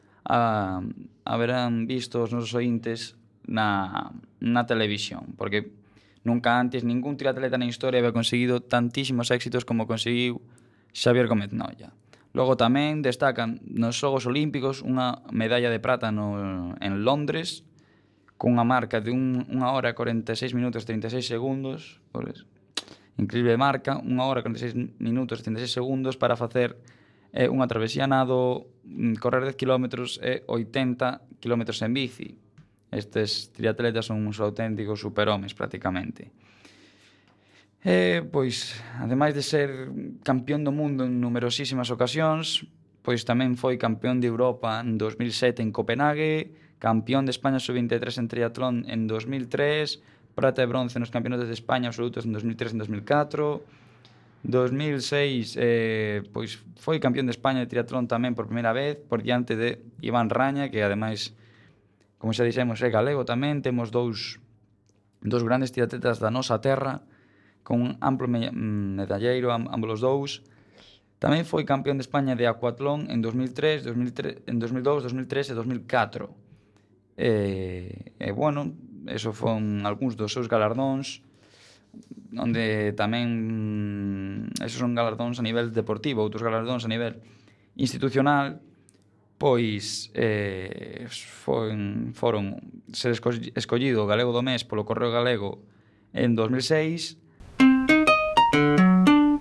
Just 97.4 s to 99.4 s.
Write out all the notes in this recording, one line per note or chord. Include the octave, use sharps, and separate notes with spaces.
C4
D#4
D#5
A#5
D3
F#3
D4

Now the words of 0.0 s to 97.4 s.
a, haberán visto os nosos ointes na, na televisión, porque Nunca antes ningún triatleta na historia había conseguido tantísimos éxitos como conseguiu Xavier Gómez Noia. Logo tamén destacan nos Xogos Olímpicos unha medalla de prata no, en Londres cunha marca de un, unha hora 46 minutos 36 segundos pois, increíble marca unha hora 46 minutos 36 segundos para facer eh, unha travesía nado mm, correr 10 km e 80 km en bici Estes triatletas son uns auténticos superhomes prácticamente. E, pois, ademais de ser campeón do mundo en numerosísimas ocasións, pois tamén foi campeón de Europa en 2007 en Copenhague, campeón de España sub-23 en triatlón en 2003, prata e bronce nos campeonatos de España absolutos en 2003 e en 2004, 2006 eh, pois foi campeón de España de triatlón tamén por primeira vez por diante de Iván Raña que ademais como xa dixemos, é galego tamén, temos dous, dous grandes tiratetas da nosa terra, con amplo mm, medalleiro ambos os dous. Tamén foi campeón de España de acuatlón en 2003, 2003 en 2002, 2003 e 2004. E, e bueno, eso son algúns dos seus galardóns onde tamén mm, esos son galardóns a nivel deportivo, outros galardóns a nivel institucional pois eh, foron, foron ser escollido o galego do mes polo Correo Galego en 2006,